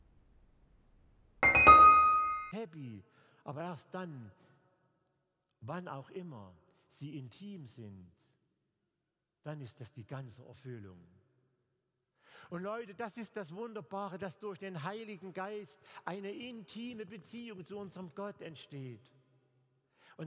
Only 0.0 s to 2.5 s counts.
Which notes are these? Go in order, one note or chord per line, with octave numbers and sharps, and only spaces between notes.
C7
D#7
D#6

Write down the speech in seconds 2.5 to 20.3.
happy, aber erst dann, wann auch immer sie intim sind, dann ist das die ganze Erfüllung. Und Leute, das ist das Wunderbare, dass durch den Heiligen Geist eine intime Beziehung zu unserem Gott entsteht. Und